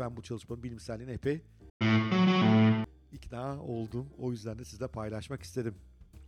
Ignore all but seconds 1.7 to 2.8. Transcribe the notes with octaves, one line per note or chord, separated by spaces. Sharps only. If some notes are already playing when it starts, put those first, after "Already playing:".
A2
F#3
F#3
A2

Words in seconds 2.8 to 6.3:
ikna oldum. O yüzden de sizle paylaşmak istedim.